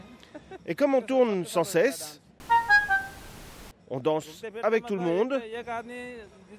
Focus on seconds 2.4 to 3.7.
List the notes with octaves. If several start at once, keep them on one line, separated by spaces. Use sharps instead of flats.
A#5
G#5
G5